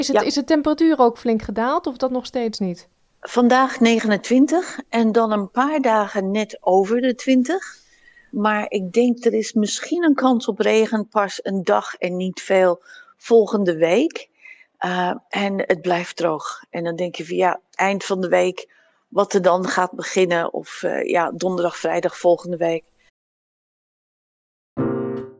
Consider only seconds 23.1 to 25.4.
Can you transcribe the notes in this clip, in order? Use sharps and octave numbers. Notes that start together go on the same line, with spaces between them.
A2 C3 A#3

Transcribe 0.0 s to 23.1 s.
Is, het, ja. is de temperatuur ook flink gedaald of dat nog steeds niet? Vandaag 29 en dan een paar dagen net over de 20. Maar ik denk er is misschien een kans op regen pas een dag en niet veel volgende week. Uh, en het blijft droog. En dan denk je van ja, eind van de week wat er dan gaat beginnen, of uh, ja, donderdag, vrijdag volgende week,